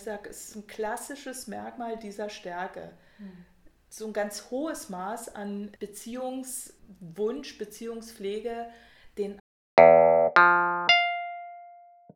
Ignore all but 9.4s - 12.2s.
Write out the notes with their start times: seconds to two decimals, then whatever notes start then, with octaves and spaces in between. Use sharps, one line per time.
9.78 E2
10.36 F3
10.89 F5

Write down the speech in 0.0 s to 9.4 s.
sage, es ist ein klassisches Merkmal dieser Stärke. Mhm. So ein ganz hohes Maß an Beziehungswunsch, Beziehungspflege, den